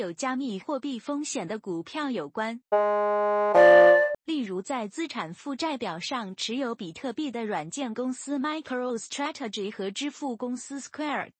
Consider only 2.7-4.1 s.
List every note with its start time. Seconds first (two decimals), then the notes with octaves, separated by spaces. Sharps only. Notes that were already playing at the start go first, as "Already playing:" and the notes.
2.72 G#3
3.55 F3 D5